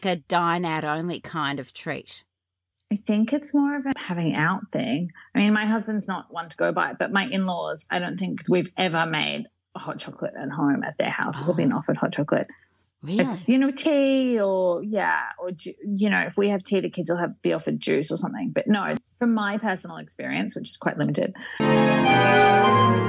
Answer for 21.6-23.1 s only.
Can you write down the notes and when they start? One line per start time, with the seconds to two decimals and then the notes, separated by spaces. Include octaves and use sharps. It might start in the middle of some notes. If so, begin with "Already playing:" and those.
Already playing: D3 F3 A3 C4 D#4
21.76 G#5
22.05 B2 G#3 B3 D4 G5
22.34 G5
22.63 A2 F#3 A#3 C6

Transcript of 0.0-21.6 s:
a dine out only kind of treat? I think it's more of a having out thing. I mean, my husband's not one to go by but my in laws, I don't think we've ever made hot chocolate at home at their house oh. or been offered hot chocolate. Really? It's, you know, tea or, yeah, or, you know, if we have tea, the kids will have be offered juice or something. But no, from my personal experience, which is quite limited,